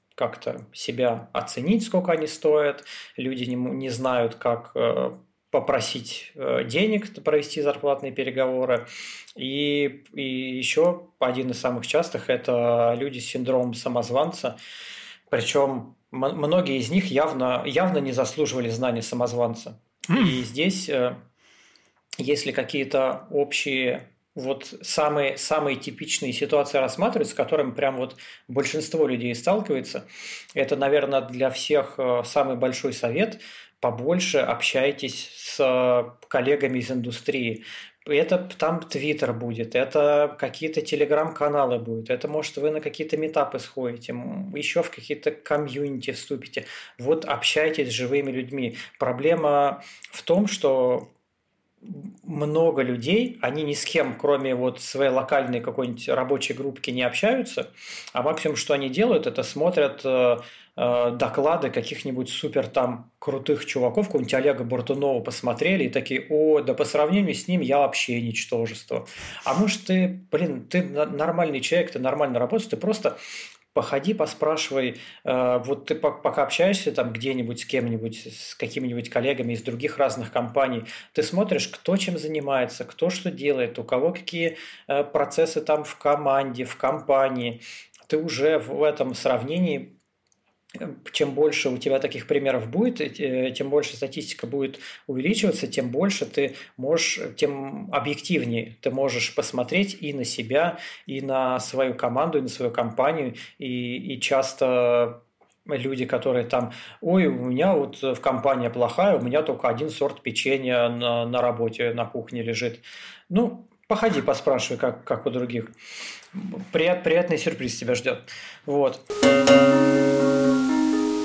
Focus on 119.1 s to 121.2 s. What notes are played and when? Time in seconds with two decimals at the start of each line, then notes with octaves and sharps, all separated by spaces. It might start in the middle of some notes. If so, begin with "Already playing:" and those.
Already playing: G#4
119.22 C#3 C4
119.47 C#3 C4
119.71 D#4
119.96 G#4
120.20 C4
120.44 C4
120.69 D#4
120.93 G#4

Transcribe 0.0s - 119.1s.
как-то себя оценить, сколько они стоят, люди не, не знают, как э, попросить э, денег, провести зарплатные переговоры. И, и еще один из самых частых– это люди с синдромом самозванца. Причем многие из них явно, явно не заслуживали знания самозванца. И здесь если какие-то общие вот самые, самые типичные ситуации рассматриваются, с которыми прям вот большинство людей сталкивается, это, наверное, для всех э, самый большой совет– побольше общайтесь с коллегами из индустрии. Это там Твиттер будет, это какие-то телеграм-каналы будут, это может вы на какие-то метапы сходите, еще в какие-то комьюнити вступите. Вот общайтесь с живыми людьми. Проблема в том, что много людей, они ни с кем, кроме вот своей локальной какой-нибудь рабочей группки не общаются, а максимум, что они делают, это смотрят э, э, доклады каких-нибудь супер там крутых чуваков, какого-нибудь Олега Бортунова посмотрели и такие, о, да по сравнению с ним я вообще ничтожество. А может ты, блин, ты нормальный человек, ты нормально работаешь, ты просто походи, поспрашивай. Э, вот ты пока общаешься там где-нибудь с кем-нибудь, с какими-нибудь коллегами из других разных компаний, ты смотришь, кто чем занимается, кто что делает, у кого какие э, процессы там в команде, в компании. Ты уже в этом сравнении чем больше у тебя таких примеров будет, э, тем больше статистика будет увеличиваться, тем больше ты можешь, тем объективнее ты можешь посмотреть и на себя, и на свою команду, и на свою компанию, и, и часто люди, которые там, ой, у меня вот в компании плохая, у меня только один сорт печенья на, на работе, на кухне лежит. Ну, Походи, поспрашивай, как, как у других. Прият, приятный сюрприз тебя ждет. Вот.